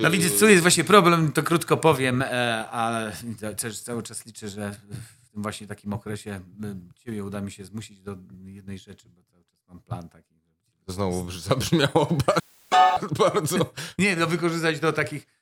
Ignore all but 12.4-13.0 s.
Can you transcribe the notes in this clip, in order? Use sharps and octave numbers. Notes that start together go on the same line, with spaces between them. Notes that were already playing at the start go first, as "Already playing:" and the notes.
C#5 F#5 A5 D#6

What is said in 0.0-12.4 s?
No widzisz, tu jest właśnie problem, to krótko powiem, ale też cały czas liczę, że w tym właśnie takim okresie ciebie uda mi się zmusić do jednej rzeczy, bo cały czas mam plan taki. To znowu zabrzmiało